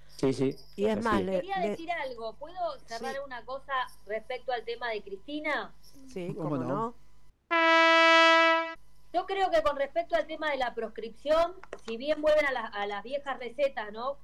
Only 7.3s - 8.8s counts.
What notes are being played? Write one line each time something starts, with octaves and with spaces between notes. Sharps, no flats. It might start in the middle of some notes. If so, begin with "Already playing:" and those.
E4